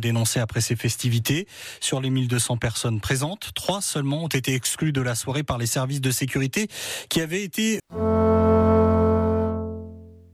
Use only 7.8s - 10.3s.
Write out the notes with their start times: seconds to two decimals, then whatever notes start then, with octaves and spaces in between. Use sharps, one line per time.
7.94 F2 A3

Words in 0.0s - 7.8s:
dénoncée après ces festivités. Sur les 1200 personnes présentes, trois seulement ont été exclues de la soirée par les services de sécurité qui avaient été